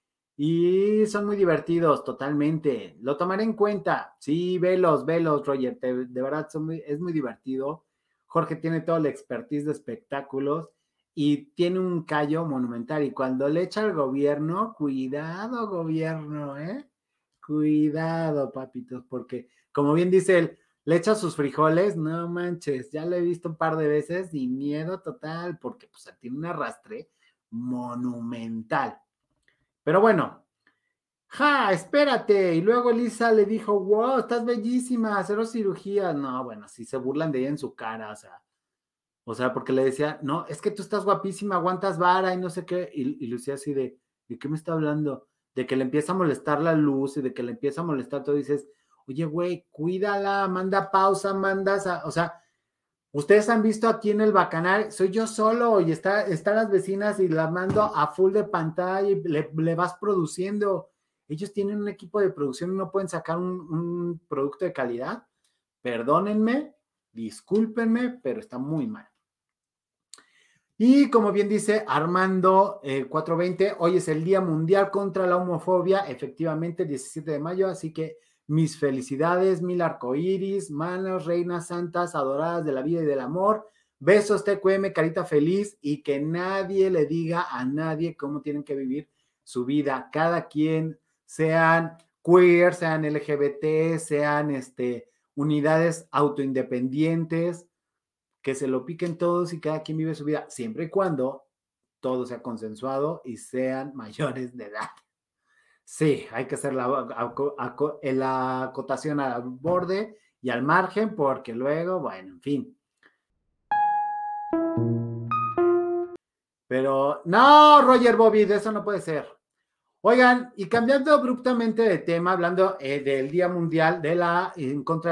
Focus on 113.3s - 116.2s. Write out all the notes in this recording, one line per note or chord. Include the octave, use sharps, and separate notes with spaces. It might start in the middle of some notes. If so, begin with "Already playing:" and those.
G#5
E4
A#2
D#6
F4